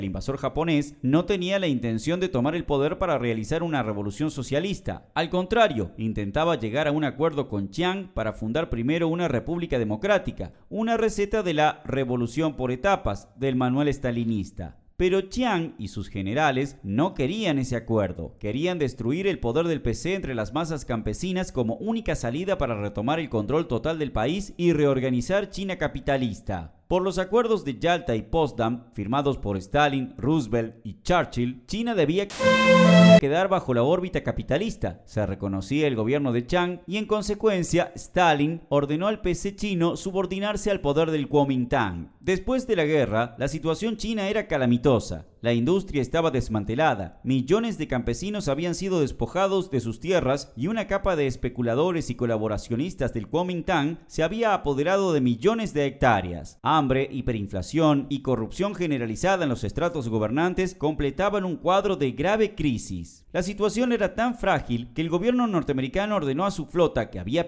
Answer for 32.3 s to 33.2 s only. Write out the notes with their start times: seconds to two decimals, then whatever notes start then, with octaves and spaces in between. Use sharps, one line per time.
32.41 A2 F3 A3 C5
32.88 E5